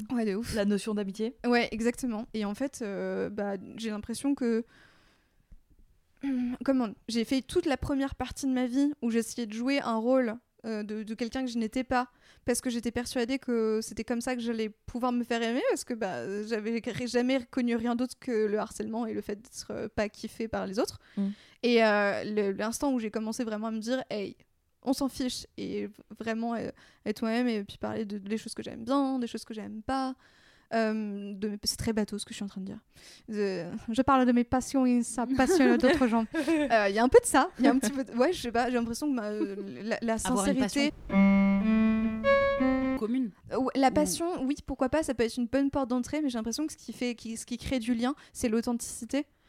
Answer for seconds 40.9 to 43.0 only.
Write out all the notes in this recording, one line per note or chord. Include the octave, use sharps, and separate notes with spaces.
G3
A3
C#5
C4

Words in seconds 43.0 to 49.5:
commune. Euh, La passion, oui, pourquoi pas, ça peut être une bonne porte d'entrée, mais j'ai l'impression que ce qui, fait, qui, ce qui crée du lien, c'est l'authenticité.